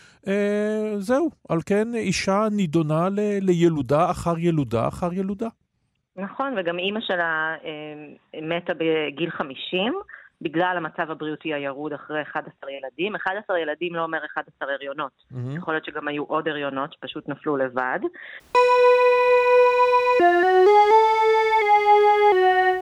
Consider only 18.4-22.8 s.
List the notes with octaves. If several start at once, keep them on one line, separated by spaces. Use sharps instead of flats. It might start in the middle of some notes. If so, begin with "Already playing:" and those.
B4
F4
F#4
G#4
A4
G#4
F#4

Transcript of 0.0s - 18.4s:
אה, זהו, על כן אישה נידונה ל, לילודה אחר ילודה אחר ילודה. נכון, וגם אימא שלה אה, מתה בגיל 50, בגלל המצב הבריאותי הירוד אחרי 11 ילדים. 11 ילדים לא אומר 11 הריונות. מהמם. יכול להיות שגם היו עוד הריונות שפשוט נפלו לבד.